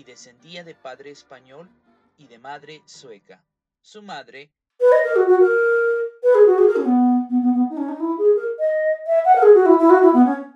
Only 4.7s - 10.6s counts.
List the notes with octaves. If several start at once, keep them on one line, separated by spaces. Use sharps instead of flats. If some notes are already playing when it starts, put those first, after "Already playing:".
B4
D#5
A#4
F#4
F#4
A#4
B4
G#4
F#4
G#4
A#4
C#4
B3
B3
B3
B3
D#4
C#4
D#4
E4
G#4
A#4
D#5
E5
F#5
A#4
G#4
F#4
E4
E4
F#4
E4
B3
C#4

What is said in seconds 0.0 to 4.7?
descendía de padre español y de madre sueca. Su madre,